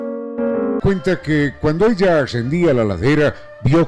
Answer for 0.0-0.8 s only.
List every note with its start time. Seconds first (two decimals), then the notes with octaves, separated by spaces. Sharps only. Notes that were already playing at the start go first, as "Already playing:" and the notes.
Already playing: A#3 C#4
0.38 A#3 C#4
0.54 G#3 C4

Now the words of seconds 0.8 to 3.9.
cuenta que cuando ella ascendía a la ladera, vio